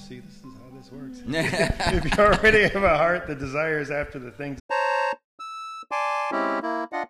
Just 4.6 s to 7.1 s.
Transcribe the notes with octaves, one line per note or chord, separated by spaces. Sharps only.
C5 C#5 A5 A#5
E6
D5 G#5 A5 C6 D6
G#3 C4 C#4 E4 G4
A#3 E4
D4 F4 D#5 F#5